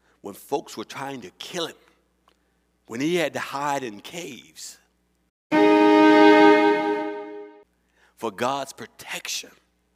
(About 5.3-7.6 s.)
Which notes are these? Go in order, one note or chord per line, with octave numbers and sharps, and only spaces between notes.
D#4 G#4